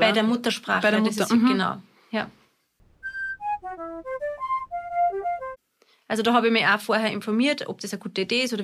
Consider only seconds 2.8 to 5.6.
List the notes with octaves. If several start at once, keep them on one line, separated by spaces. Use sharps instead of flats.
G6
G#5
F#4
E4
C5
D5
C6
F5
F5
G4
F5
C5